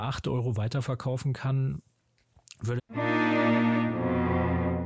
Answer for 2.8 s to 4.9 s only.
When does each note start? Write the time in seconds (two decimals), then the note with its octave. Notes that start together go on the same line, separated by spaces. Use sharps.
2.92 A#2 A#3 D4 D#4
3.89 F2 B2